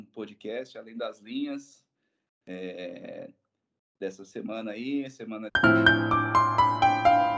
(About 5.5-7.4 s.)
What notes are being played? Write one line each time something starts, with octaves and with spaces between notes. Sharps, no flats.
G6
A2 F3 C4 E4 F6
G6
D6
C6
B5
G5
F5